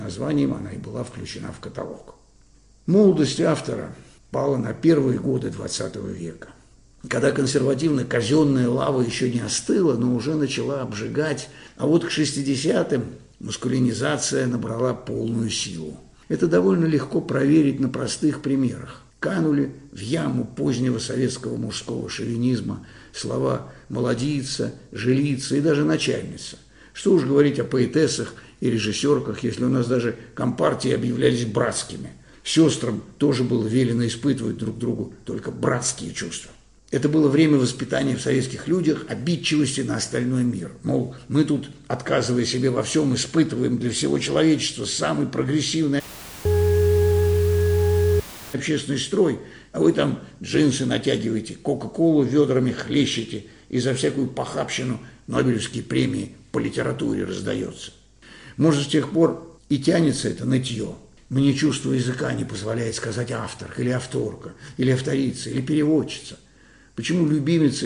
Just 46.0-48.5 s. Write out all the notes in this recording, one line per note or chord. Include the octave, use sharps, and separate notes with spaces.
F2 G#4